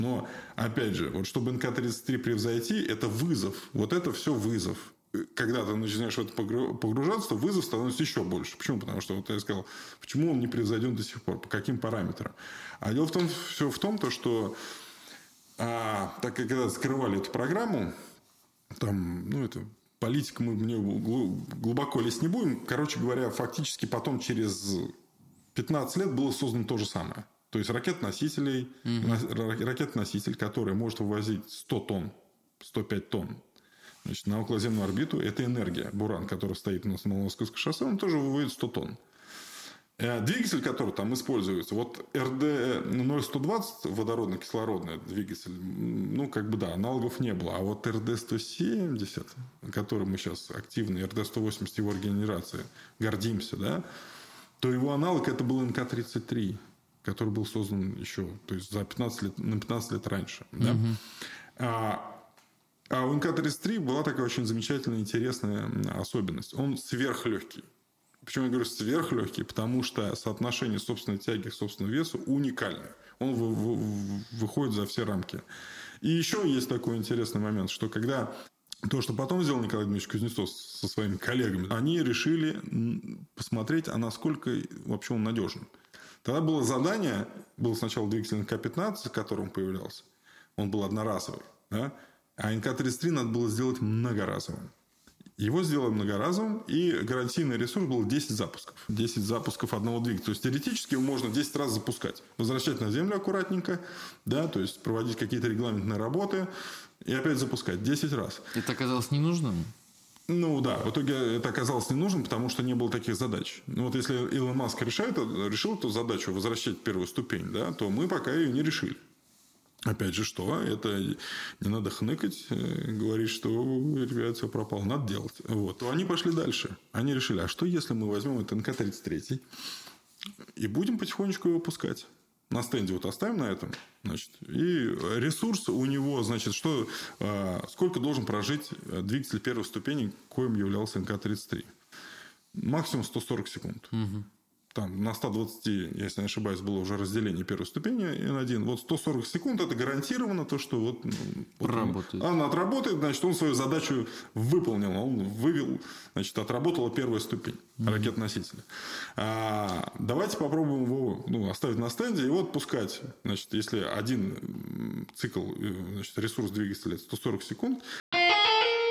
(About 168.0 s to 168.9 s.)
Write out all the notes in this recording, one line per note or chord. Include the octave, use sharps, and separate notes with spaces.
F4
G#4
A4
A#4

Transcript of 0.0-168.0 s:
Но, опять же, вот чтобы НК-33 превзойти, это вызов. Вот это все вызов. когда ты начинаешь в это погружаться, вызов становится еще больше. Почему? Потому что, вот я сказал, почему он не превзойден до сих пор, по каким параметрам. А дело в том, все в том, то, что а, так как когда скрывали эту программу, там, ну, это политика мы мне глубоко лезть не будем. Короче говоря, фактически потом через 15 лет было создано то же самое. То есть ракет-носителей, угу. ракет-носитель, который может вывозить 100 тонн, 105 тонн значит, на околоземную орбиту, это энергия. Буран, который стоит у нас на Московском шоссе, он тоже выводит 100 тонн. Э, двигатель, который там используется, вот РД-0120, водородно-кислородный двигатель, ну, как бы, да, аналогов не было. А вот РД-170, который мы сейчас активно, РД-180, его регенерации, гордимся, да, то его аналог это был НК-33, который был создан еще, то есть за 15 лет, на 15 лет раньше. Да? Угу. А, а у НК-33 была такая очень замечательная, интересная особенность. Он сверхлегкий. Почему я говорю сверхлегкий? Потому что соотношение собственной тяги к собственному весу уникальное. Он вы, вы, выходит за все рамки. И еще есть такой интересный момент, что когда то, что потом сделал Николай Дмитриевич Кузнецов со своими коллегами, они решили посмотреть, а насколько вообще он надежен. Тогда было задание, был сначала двигатель НК-15, который он появлялся. Он был одноразовый. Да? А НК-33 надо было сделать многоразовым. Его сделали многоразовым, и гарантийный ресурс был 10 запусков. 10 запусков одного двигателя. То есть, теоретически его можно 10 раз запускать. Возвращать на землю аккуратненько, да, то есть, проводить какие-то регламентные работы, и опять запускать 10 раз. Это оказалось ненужным? Ну да, в итоге это оказалось не нужным, потому что не было таких задач. Ну вот если Илон Маск решает, решил эту задачу возвращать первую ступень, да, то мы пока ее не решили. Опять же, что? Это не надо хныкать, э, говорить, что ребят, все пропало, надо делать. Вот. То они пошли дальше. Они решили, а что если мы возьмем этот НК-33 и будем потихонечку его пускать? на стенде вот оставим на этом, значит, и ресурс у него, значит, что, э, сколько должен прожить двигатель первой ступени, коим являлся НК-33. Максимум 140 секунд. Угу там на 120, если не ошибаюсь, было уже разделение первой ступени N1. Вот 140 секунд это гарантированно то, что вот, вот работает. Он, он отработает, значит, он свою задачу выполнил. Он вывел, значит, отработала первая ступень mm-hmm. ракет-носителя. А, давайте попробуем его ну, оставить на стенде и вот пускать. Значит, если один цикл, значит, ресурс двигателя 140 секунд,